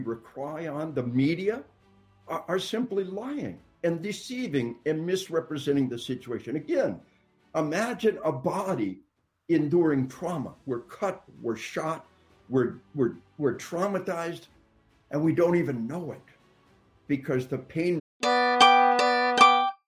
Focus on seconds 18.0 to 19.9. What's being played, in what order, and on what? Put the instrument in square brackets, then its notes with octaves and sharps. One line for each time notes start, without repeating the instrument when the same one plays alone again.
[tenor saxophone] B3 [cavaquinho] D5
[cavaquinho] G5 D6
D5
G5 D6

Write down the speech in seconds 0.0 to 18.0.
rely on, the media, are, are simply lying and deceiving and misrepresenting the situation. Again, imagine a body enduring trauma. We're cut, we're shot, we're, we're, we're traumatized, and we don't even know it because the pain